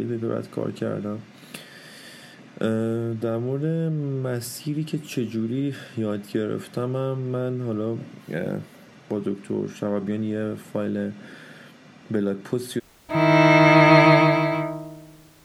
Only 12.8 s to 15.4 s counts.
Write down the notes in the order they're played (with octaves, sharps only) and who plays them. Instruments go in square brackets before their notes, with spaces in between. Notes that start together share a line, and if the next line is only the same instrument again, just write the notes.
[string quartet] D#3 E4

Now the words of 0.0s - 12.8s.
پیپر کار کردم. در مورد مسیری که چجوری یاد گرفتم من حالا با دکتر شوابیان یه فایل بلاک پستی